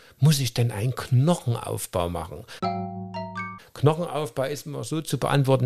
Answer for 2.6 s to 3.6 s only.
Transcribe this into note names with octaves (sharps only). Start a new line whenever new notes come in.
G#2 F#3 F5 G5 E6
E5 A#5
D6 G6 C#7